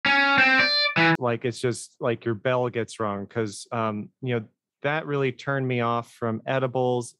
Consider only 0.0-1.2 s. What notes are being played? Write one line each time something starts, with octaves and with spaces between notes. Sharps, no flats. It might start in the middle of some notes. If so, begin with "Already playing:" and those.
C#4
C4
D5
E3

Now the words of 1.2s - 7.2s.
Like it's just like your bell gets rung because um, you know that really turned me off from edibles.